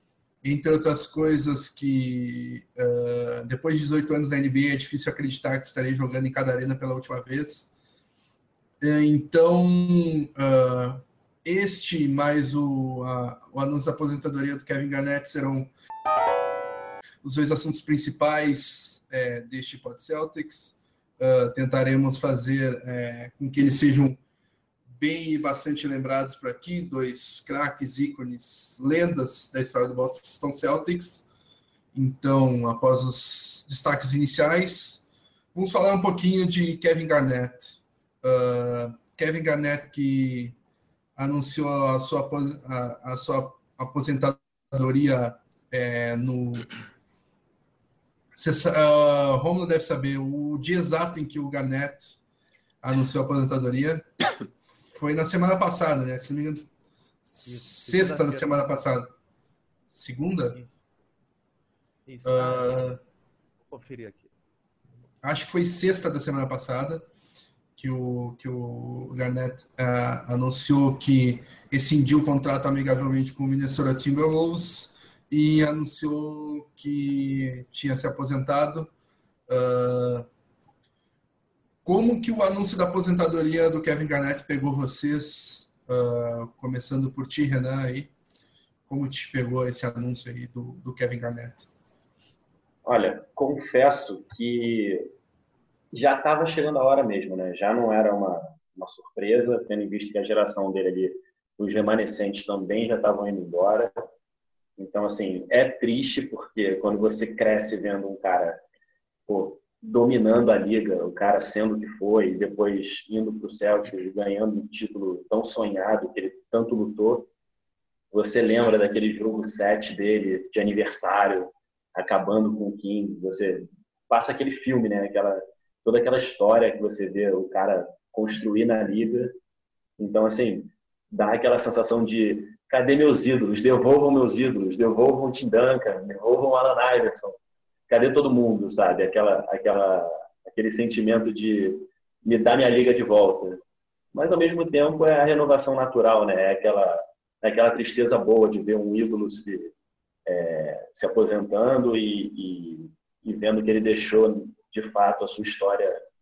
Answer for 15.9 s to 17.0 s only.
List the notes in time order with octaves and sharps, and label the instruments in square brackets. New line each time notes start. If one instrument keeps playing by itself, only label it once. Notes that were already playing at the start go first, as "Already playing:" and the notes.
Already playing: [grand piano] A5
[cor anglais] D#5 [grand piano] G5 A5
[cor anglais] A#4 [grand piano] E5 F#5
[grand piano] B4 C#5